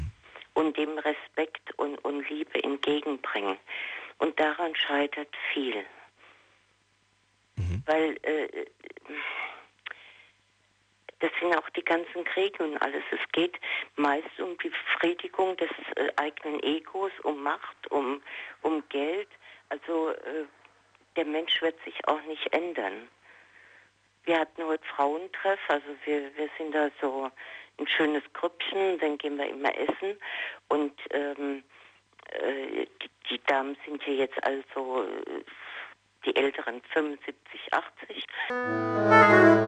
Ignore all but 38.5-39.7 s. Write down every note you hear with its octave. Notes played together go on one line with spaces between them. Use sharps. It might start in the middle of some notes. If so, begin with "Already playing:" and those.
Already playing: B3
A2
G#3
A4
A2 G#4
F#4
E4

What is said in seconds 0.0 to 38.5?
und dem Respekt und, und Liebe entgegenbringen. Und daran scheitert viel. Weil äh, das sind auch die ganzen Kriege und alles. Es geht meist um die Befriedigung des äh, eigenen Egos, um Macht, um, um Geld. Also äh, der Mensch wird sich auch nicht ändern. Wir hatten heute Frauentreff, also wir, wir sind da so ein schönes Grüppchen, dann gehen wir immer essen und ähm, äh, die, die Damen sind hier jetzt also die Älteren 75, 80